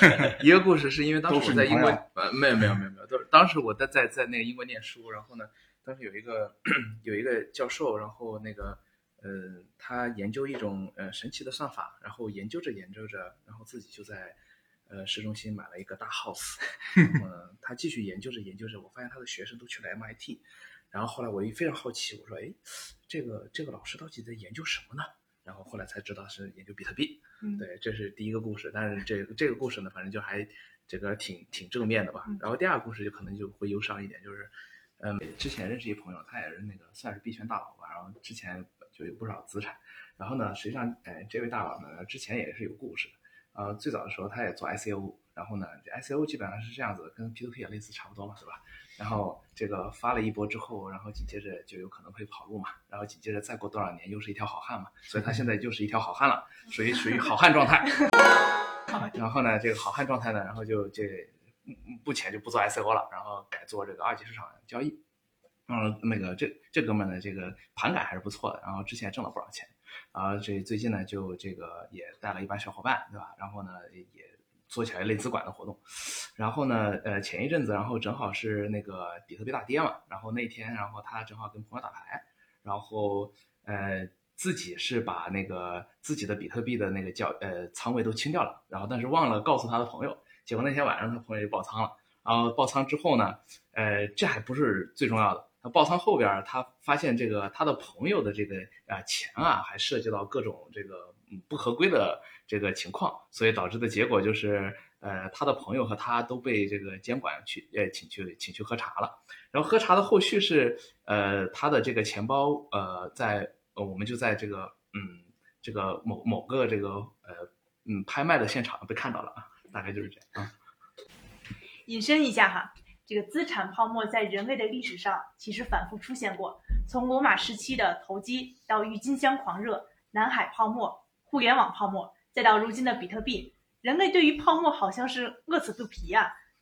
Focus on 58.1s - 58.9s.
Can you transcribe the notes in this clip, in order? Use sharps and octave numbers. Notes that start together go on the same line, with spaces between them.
A#4
C#5
B4
G#4